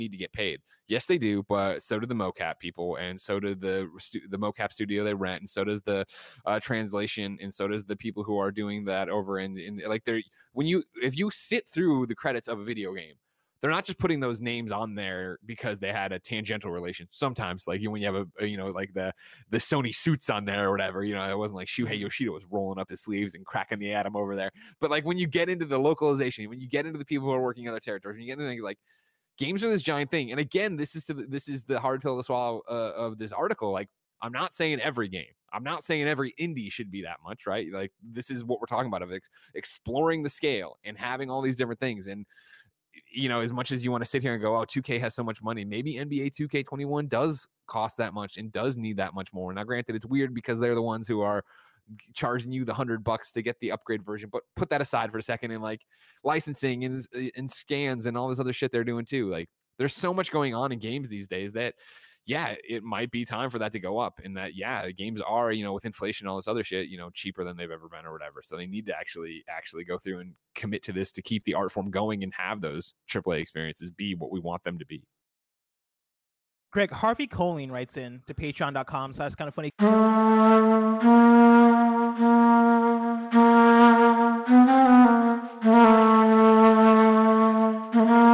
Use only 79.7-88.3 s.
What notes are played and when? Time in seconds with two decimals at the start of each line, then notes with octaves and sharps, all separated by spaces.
79.80 G#3
79.87 A3
81.02 A#3
82.17 A#3
83.32 A#3
84.47 B3
84.66 C4
84.86 B3
85.05 A#3
85.63 A3
85.73 A#3
85.84 A3
87.93 A#3
88.00 A3
88.07 A#3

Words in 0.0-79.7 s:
need to get paid. Yes, they do, but so do the mocap people, and so do the the mocap studio they rent, and so does the uh, translation, and so does the people who are doing that over in, in like they're when you if you sit through the credits of a video game they're not just putting those names on there because they had a tangential relation. Sometimes, like when you have a, you know, like the the Sony suits on there or whatever, you know, it wasn't like Shuhei mm-hmm. Yoshida was rolling up his sleeves and cracking the atom over there. But like when you get into the localization, when you get into the people who are working in other territories, when you get into things like games are this giant thing. And again, this is to the, this is the hard pill to swallow uh, of this article. Like I'm not saying every game. I'm not saying every indie should be that much, right? Like this is what we're talking about of ex- exploring the scale and having all these different things. And you know, as much as you want to sit here and go, oh, 2K has so much money, maybe NBA 2K21 does cost that much and does need that much more. Now, granted, it's weird because they're the ones who are charging you the hundred bucks to get the upgrade version, but put that aside for a second and like licensing and, and scans and all this other shit they're doing too. Like, there's so much going on in games these days that yeah, it might be time for that to go up. And that, yeah, games are, you know, with inflation, all this other shit, you know, cheaper than they've ever been or whatever. So they need to actually, actually go through and commit to this to keep the art form going and have those AAA experiences be what we want them to be. Greg, Harvi Coline writes in to patreon.com slash kind of funny